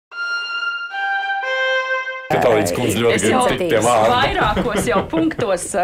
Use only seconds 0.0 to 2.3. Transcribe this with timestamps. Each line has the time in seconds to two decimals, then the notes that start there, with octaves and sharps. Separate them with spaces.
0.15 F6
0.92 G5
1.44 C5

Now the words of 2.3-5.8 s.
ka Taurīns kundze ļoti grib tie vārdi. Vairākos jau punktos